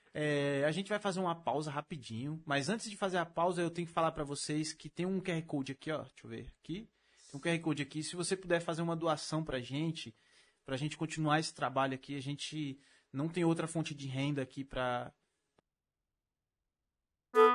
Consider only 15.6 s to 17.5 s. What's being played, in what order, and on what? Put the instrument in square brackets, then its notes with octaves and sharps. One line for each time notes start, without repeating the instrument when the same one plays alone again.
[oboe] B3 [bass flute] A4